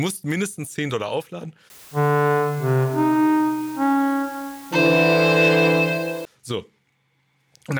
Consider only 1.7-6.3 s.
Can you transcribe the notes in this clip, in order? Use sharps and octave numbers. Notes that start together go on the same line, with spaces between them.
D3
C3
D#4
C#4
D3 E3 C5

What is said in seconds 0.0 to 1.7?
musst mindestens 10 Dollar aufladen.